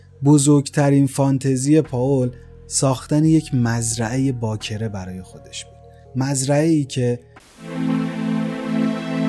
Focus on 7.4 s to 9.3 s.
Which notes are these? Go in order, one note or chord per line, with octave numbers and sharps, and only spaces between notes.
E3 A3 C4
E5